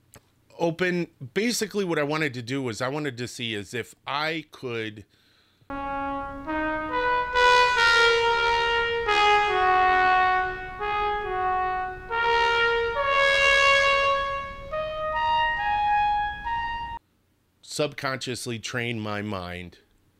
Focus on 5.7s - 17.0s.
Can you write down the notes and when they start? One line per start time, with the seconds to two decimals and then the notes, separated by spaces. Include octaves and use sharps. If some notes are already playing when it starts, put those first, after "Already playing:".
Already playing: C#4
6.47 D#4
6.91 B4
7.34 B4
7.77 A#4
8.21 A#4
9.07 G#4
9.50 F#4
10.80 G#4
11.24 F#4
12.11 A#4
12.97 C#5
14.72 D#5
15.14 A#5
15.58 G#5
16.45 A#5